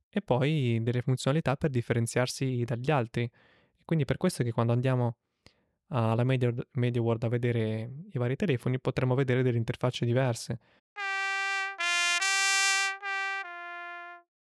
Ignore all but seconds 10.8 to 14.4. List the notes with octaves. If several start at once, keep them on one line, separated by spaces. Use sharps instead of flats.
G4
F4
G4
G4
F4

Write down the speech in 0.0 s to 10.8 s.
e poi delle funzionalità per differenziarsi dagli altri. E quindi per questo che quando andiamo alla Media World a vedere i vari telefoni potremo vedere delle interfacce diverse,